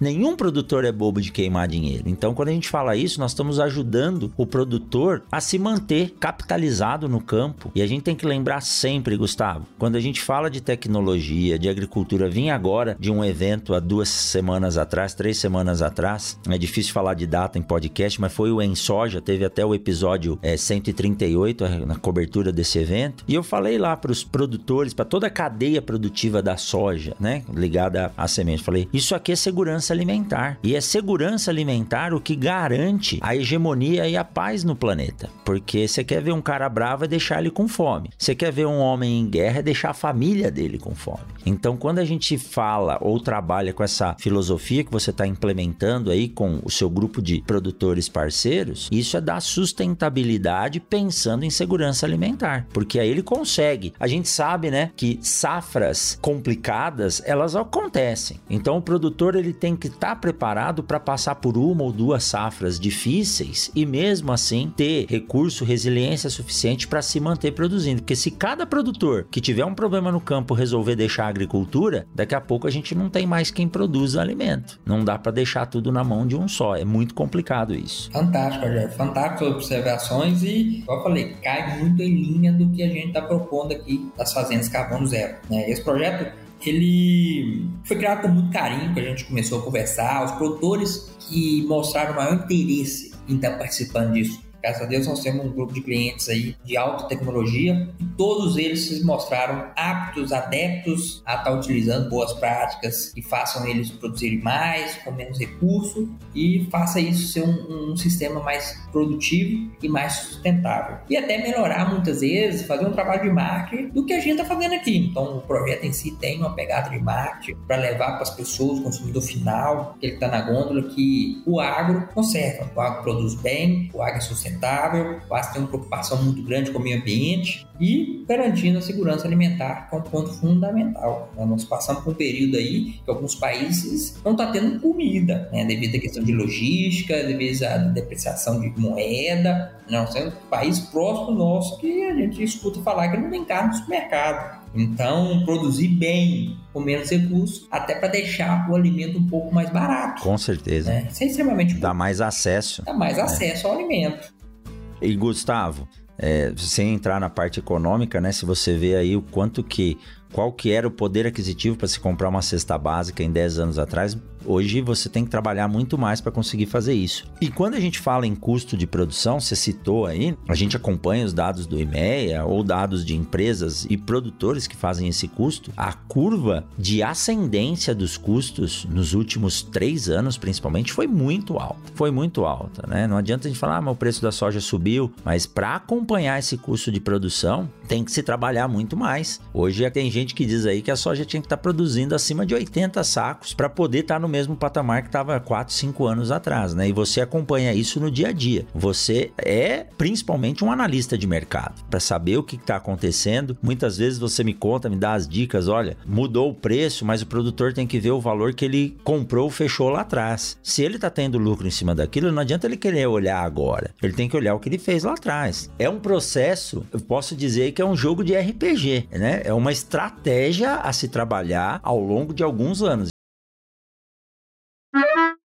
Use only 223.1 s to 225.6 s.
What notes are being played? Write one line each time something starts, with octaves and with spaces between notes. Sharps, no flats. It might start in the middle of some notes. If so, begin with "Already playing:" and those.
C#4
D5
D#5
E4